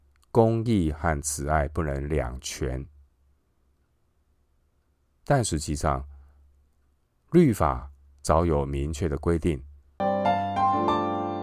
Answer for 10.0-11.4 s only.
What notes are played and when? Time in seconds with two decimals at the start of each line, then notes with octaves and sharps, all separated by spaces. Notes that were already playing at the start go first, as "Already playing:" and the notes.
Already playing: G2 G3 C4 D5 G5
10.25 G2 F5 A5
10.56 G5 C6
10.73 F3 A3 D4
10.88 A5 D6